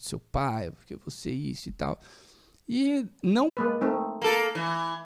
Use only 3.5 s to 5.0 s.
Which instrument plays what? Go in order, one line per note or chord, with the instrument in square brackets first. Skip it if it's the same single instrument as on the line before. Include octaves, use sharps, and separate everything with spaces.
[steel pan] G#3 A#3 B4
A3 C4 D#4
[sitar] A#3 A4
E3